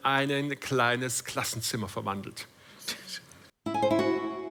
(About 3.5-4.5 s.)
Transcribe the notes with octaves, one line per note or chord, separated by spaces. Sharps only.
E4
G#5
C5
E4
F#4